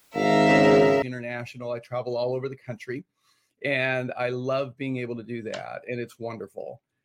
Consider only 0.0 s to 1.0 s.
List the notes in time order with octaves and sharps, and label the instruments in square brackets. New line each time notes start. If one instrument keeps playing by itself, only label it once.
[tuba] G#1 [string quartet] A#4 E5 [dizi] F5
[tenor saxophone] C#3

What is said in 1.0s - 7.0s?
International. I travel all over the country and I love being able to do that. And it's wonderful.